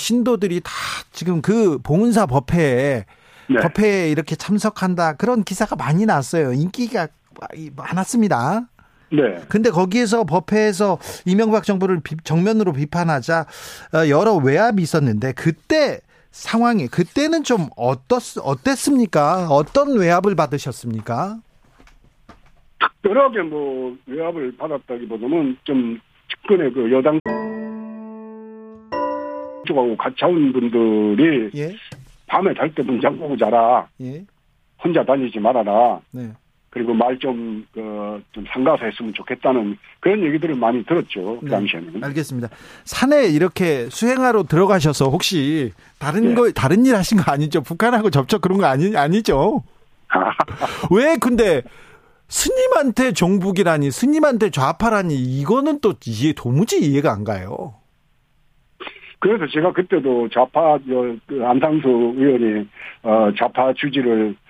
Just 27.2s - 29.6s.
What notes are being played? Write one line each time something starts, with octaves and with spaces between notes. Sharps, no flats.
A3 F4 D5 A5
D4 F4 C5 B5